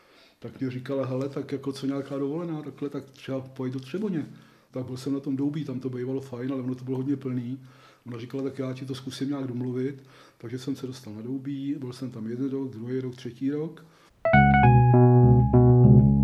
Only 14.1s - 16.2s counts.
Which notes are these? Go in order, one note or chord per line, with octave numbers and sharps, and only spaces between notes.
E5
C#2 F#5
F#5
B2 G#5
B2
C#2
B2
C#2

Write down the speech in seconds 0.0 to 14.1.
tak mě říkala, hele, tak jako co nějaká dovolená, takhle, tak třeba pojď do Třeboně. Tak byl jsem na tom doubí, tam to bývalo fajn, ale ono to bylo hodně plný. Ona říkala, tak já ti to zkusím nějak domluvit, takže jsem se dostal na doubí, byl jsem tam jeden rok, druhý rok, třetí rok.